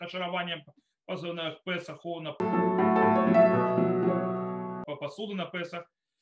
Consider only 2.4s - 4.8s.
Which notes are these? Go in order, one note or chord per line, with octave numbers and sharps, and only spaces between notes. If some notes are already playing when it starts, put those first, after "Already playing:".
Already playing: A2 F#3 A4
F#3 A4
A2 F#4
A4
A2
C#5
F#3
E5
B2
F#3
F#3
C#5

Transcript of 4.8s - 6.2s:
посуды на Песах.